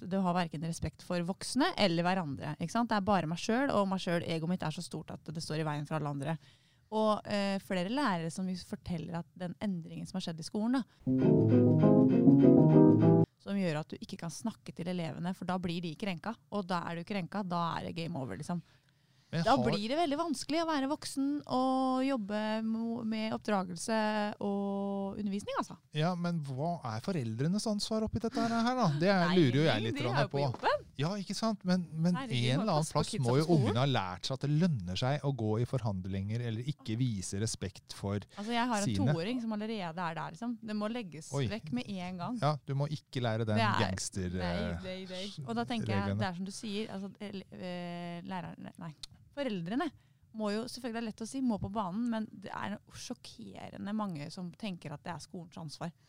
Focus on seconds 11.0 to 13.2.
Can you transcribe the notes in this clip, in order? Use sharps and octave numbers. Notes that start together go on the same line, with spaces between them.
C3
D#3 F#3 A3
A2
F#3 B3
D#3
G#3 C4 E4
C3
F3 A#3
C#3
F#3 B3 E4
D#3
G3 B3 D#4
A2
E3 G3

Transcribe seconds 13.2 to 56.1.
som gjør at du ikke kan snakke til elevene, for da blir de krenka. Og da er du krenka, da er det game over, liksom. Da har- blir det veldig vanskelig å være voksen og jobbe med oppdragelse og undervisning, altså. Ja, men hva er foreldrenes ansvar oppi dette her, da? Det er, lurer jo jeg litt de er jo på. jobben. Ja, ikke sant? Men, men Herregud, en eller annen plass må jo ungene ha lært seg at det lønner seg å gå i forhandlinger eller ikke vise respekt for sine. Altså, jeg har en Sine. toåring som allerede er der, liksom. Det må legges Oi. vekk med en gang. Ja, du må ikke lære den Det er- gangster... Nei, eh, nei, nei. Og da tenker jeg, det er som du sier, altså, eh, nei, foreldrene må jo, selvfølgelig er det lett å si, må på banen, men det er sjokkerende mange som tenker at det er skolens ansvar